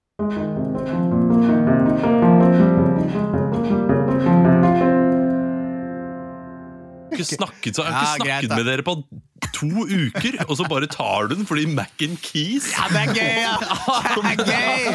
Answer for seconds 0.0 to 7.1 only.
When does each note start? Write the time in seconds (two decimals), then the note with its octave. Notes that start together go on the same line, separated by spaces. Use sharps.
0.19 G#3
0.37 D#3
0.56 C3
0.75 C4
0.93 F3
1.11 A#2
1.30 A#3
1.49 D#3
1.67 C3
1.86 D#4
2.03 A#3
2.22 F3
2.40 C4
2.60 G3
2.77 C#3
2.96 D#4
3.15 G#3
3.33 C#3
3.52 A#3
3.70 G3
3.89 C#3
4.08 C4
4.26 F3
4.45 C3
4.63 F4
4.81 C4